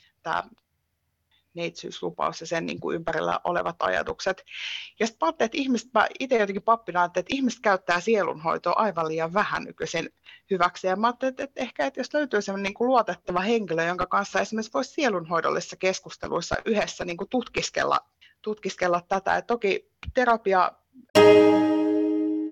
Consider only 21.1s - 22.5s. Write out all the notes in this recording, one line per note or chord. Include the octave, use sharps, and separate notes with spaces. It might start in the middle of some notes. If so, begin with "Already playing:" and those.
D#4 G#4